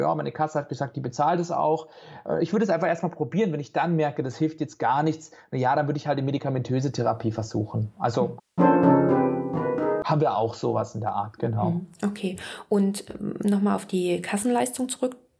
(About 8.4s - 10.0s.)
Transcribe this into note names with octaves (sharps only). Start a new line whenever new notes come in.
F3 A#3 C#4 D4 A4 C5
C#3 F3 C#4 D#4 A4
C4 G4 B4
D#3 B3 B4
D#4 G#4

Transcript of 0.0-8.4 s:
ja, meine Kasse hat gesagt, die bezahlt es auch. Äh, ich würde es einfach erstmal probieren. Wenn ich dann merke, das hilft jetzt gar nichts, na ja, dann würde ich halt eine medikamentöse Therapie versuchen. Also mhm.